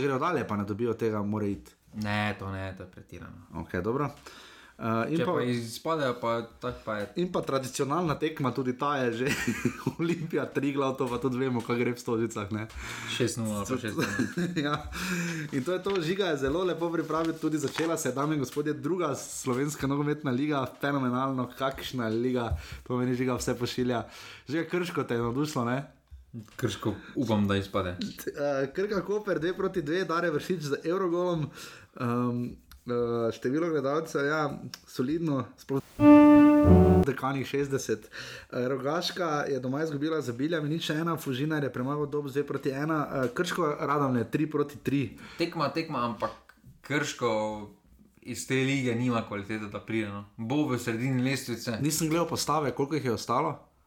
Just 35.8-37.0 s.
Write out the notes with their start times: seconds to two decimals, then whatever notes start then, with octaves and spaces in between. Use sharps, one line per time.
36.01 D4
36.63 F2 F#3